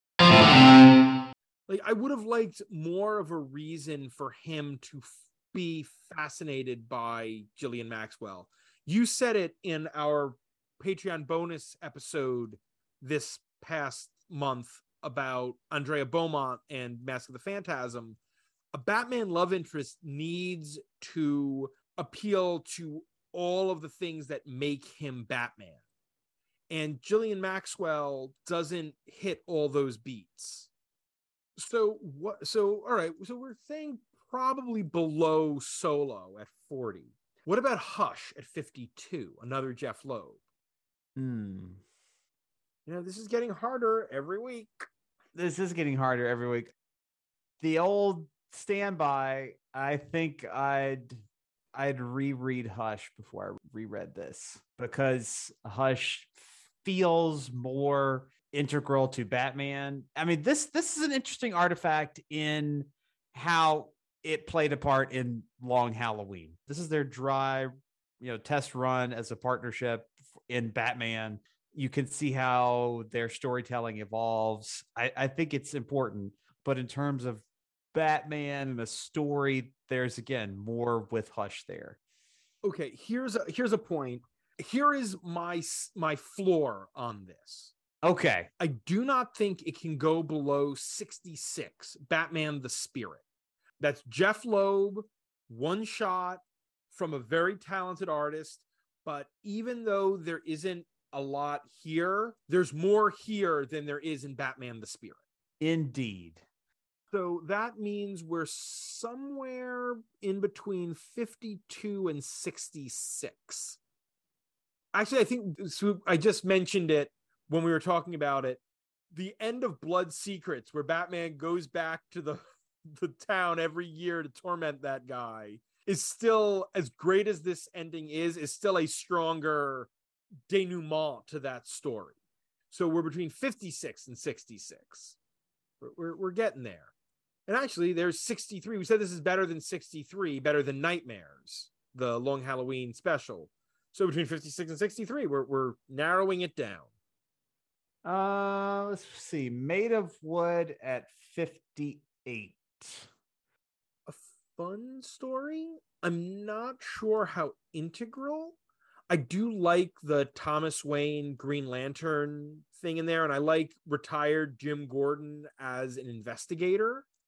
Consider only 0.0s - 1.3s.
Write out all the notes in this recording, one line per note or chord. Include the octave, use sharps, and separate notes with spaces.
F3
A2
D3
C3